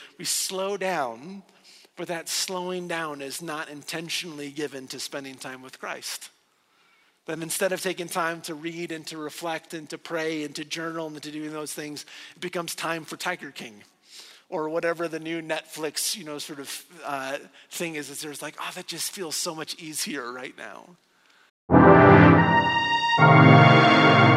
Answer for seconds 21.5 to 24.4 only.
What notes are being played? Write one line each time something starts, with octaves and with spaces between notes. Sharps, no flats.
F2 G#2 C3 E3 D4 G4
A#5
A2 C3 D#3 F5 C#6